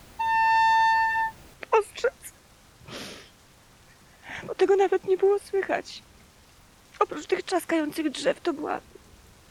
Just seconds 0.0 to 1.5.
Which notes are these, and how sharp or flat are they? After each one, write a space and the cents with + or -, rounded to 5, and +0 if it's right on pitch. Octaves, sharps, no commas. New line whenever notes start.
A5 +30